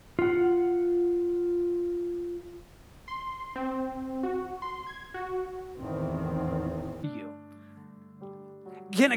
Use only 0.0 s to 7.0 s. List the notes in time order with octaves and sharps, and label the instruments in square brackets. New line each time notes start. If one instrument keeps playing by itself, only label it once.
[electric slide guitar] F4 F#5
[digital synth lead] C6
C4
F#4
C6
G#6
F#4
[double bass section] E2 A2 D#3 C4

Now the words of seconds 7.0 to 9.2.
you? Can,